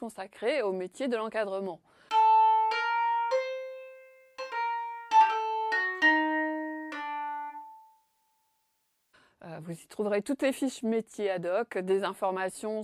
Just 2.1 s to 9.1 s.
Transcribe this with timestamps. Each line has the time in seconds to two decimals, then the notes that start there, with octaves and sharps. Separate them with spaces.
2.11 A4
2.71 A#4
3.31 C5
4.38 C5
4.52 A#4
5.11 A4
5.21 G4
5.30 A4
5.72 F#4
6.02 D#4
6.92 D4